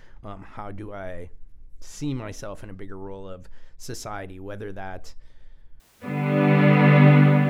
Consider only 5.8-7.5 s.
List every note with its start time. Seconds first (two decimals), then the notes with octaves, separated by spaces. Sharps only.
6.04 D3 G3 B3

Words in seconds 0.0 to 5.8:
Um, how do i see myself in a bigger role of society? Whether that